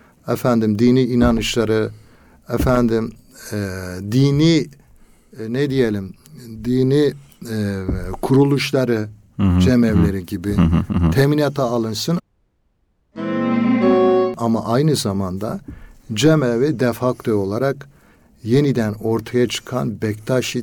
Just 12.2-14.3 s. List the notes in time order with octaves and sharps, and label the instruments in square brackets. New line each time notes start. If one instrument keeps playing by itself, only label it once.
[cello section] A#2 G#3 C4 [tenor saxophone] E3
[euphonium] F#4 [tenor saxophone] C#5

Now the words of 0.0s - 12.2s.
efendim dini inanışları, efendim e, dini e, ne diyelim dini e, kuruluşları, cemevleri gibi teminata alınsın